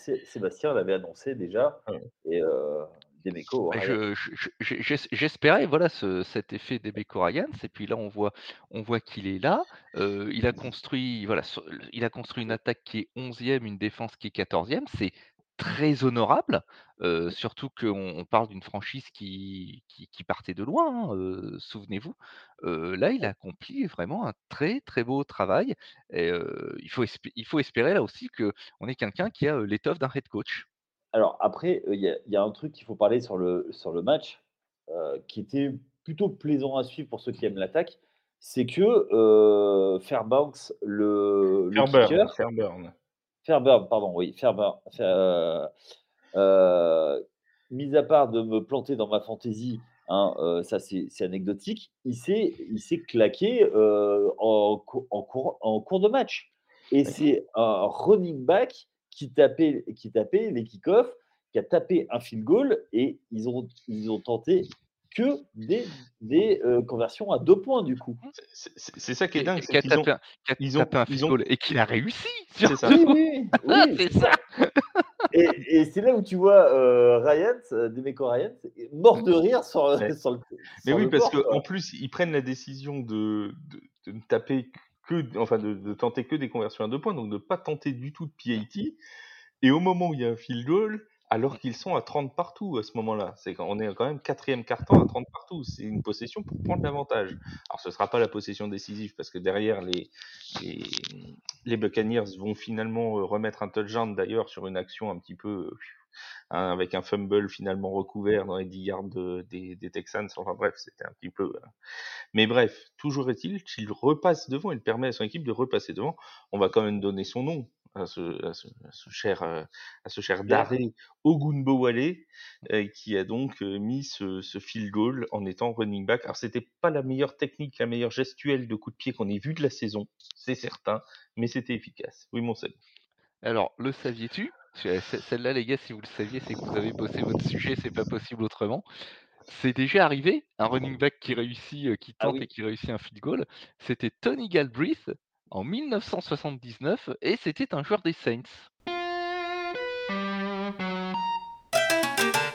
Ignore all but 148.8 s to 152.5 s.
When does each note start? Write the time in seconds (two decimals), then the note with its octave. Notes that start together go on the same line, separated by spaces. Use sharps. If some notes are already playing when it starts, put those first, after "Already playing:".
148.87 F4
149.75 B4
150.09 G3
150.80 F#3
151.14 A#5
151.73 E5 F5 G5
151.90 E4
152.03 C#4
152.17 A#3 C4 G4
152.34 D3 A#4 A5